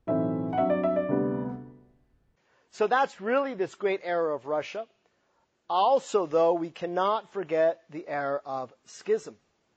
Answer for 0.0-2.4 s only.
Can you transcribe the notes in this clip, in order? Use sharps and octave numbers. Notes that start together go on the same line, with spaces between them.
B1 A2 E3 A3 C4 E5
F#5
G2 F#3 C4 E5
D5
E5
D5
D2 C3 G3 B3